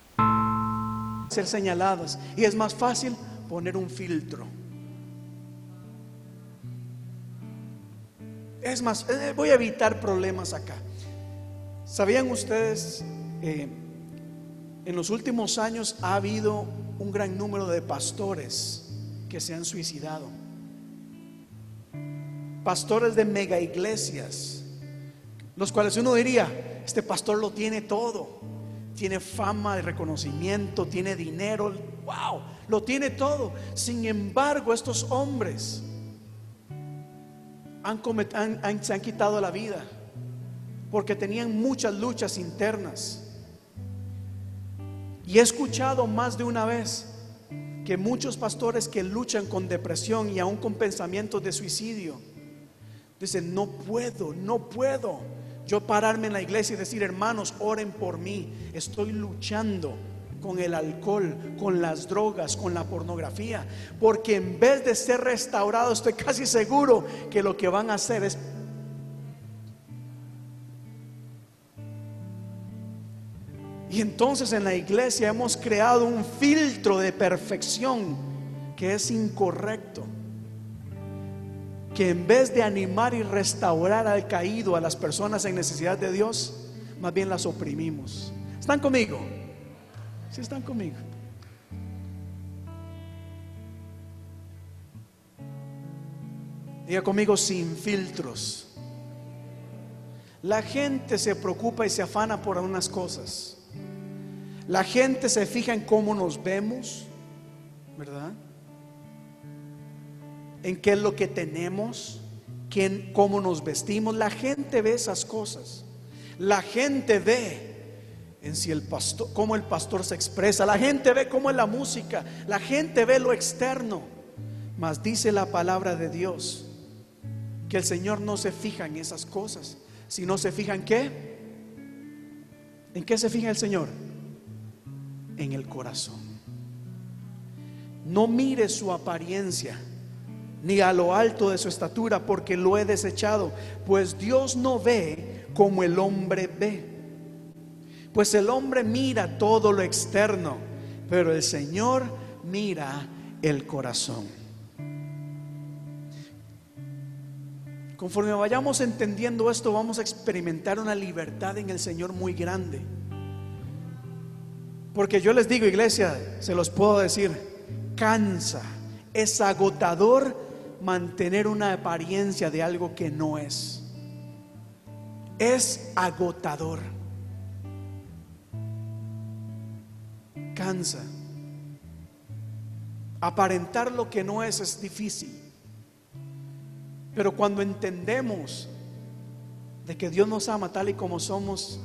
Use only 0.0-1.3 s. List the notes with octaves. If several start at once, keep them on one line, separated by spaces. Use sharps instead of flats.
C2 A2 A3 A5 C6 E6